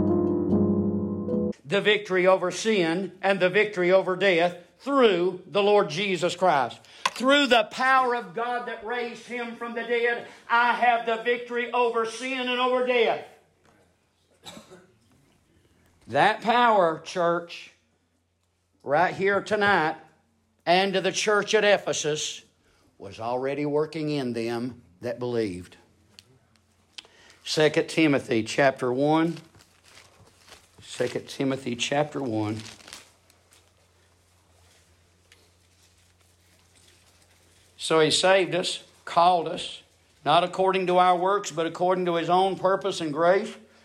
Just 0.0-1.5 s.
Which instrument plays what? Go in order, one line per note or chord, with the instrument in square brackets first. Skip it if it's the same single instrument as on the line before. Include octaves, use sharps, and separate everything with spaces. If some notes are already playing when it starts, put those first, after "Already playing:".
Already playing: [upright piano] G2 F3 G#3 D4 D#4
F4
G2 F3 G#3
F3 G#3 B4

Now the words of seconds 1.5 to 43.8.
The victory over sin and the victory over death through the Lord Jesus Christ. Through the power of God that raised him from the dead, I have the victory over sin and over death. That power, church, right here tonight, and to the church at Ephesus was already working in them that believed. 2 Timothy chapter 1. 2 Timothy chapter 1. So he saved us, called us, not according to our works, but according to his own purpose and grace,